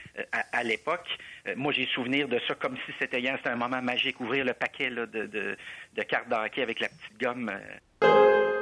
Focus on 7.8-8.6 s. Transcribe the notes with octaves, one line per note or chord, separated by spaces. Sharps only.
G#4 C5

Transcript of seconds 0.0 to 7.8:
à, à l'époque. Moi, j'ai souvenir de ça comme si c'était hier. C'était un moment magique, ouvrir le paquet là, de, de, de cartes de hockey avec la petite gomme